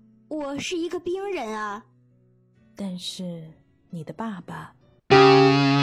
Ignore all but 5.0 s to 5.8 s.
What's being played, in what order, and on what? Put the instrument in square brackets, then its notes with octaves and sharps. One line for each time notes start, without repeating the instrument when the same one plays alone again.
[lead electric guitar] C#3 [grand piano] G4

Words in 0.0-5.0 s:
我是一个冰人啊。但是你的爸爸